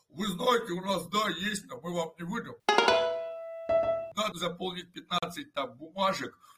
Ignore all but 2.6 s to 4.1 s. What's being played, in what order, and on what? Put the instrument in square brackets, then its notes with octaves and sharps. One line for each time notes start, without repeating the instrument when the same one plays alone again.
[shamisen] G#4
A#4
[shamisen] B4 [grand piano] E5
[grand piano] E5
E5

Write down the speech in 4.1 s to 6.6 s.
Надо заполнить 15 там бумажек,